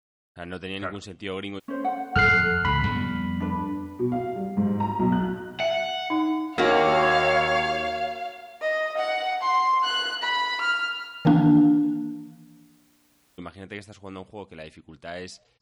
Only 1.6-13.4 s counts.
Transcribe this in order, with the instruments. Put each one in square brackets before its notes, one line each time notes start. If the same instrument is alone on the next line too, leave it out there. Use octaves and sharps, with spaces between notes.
[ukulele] C#4 C5
F#5
[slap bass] F2 [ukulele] A4 [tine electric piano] F6 F#6 C7
[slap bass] C#2 [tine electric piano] B5
[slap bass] F2 G3 B3
[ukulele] D4 B4
[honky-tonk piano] B2
F5
G3
G#2
A#5
B1
F#6
[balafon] E5 [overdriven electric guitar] F#5
[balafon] D#4
[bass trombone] D#2 [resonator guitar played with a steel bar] A#3 F#4 [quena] C#5 [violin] F5
[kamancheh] D#5
F#5
C6
F#6
B5
F6
[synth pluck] D#3 E3 A#3 D4